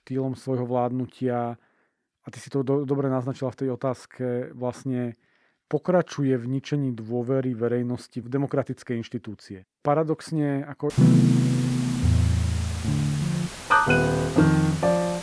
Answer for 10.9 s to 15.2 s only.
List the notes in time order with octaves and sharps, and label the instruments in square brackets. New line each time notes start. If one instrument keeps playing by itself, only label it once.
[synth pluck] C3 D#3 E3 F#3 A3 B3
E2 A2
A2 D3
F3
[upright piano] A5 A#5 D6 D#6 F#6 G6
D#1 B3 F#6 D#7
F2 D#3
F3 D5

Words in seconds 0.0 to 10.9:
štýlom svojho vládnutia, a ty si to do, dobre naznačila v tej otázke, vlastne pokračuje v ničení dôvery verejnosti v demokratické inštitúcie. Paradoxne, ako